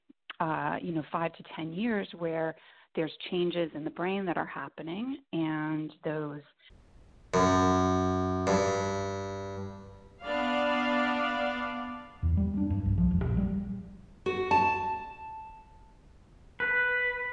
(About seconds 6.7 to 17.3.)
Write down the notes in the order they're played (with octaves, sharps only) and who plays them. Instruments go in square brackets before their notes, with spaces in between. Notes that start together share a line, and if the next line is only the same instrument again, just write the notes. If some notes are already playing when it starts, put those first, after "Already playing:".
[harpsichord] F#2
G2
[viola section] B3 D4 D5 F5
[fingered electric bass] E2
G3
D4
G2
B1
F3
E1
A#1
G3
[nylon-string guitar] F#4
A5
[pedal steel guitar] B4